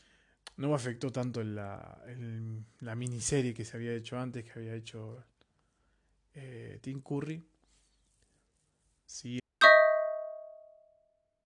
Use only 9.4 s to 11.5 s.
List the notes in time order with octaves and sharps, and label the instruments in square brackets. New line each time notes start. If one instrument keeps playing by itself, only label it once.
[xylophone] D#5 E5 C#6 D#6 G6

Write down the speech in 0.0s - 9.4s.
no me afectó tanto la, la miniserie que se había hecho antes, que había hecho eh, Tim Curry. Sí,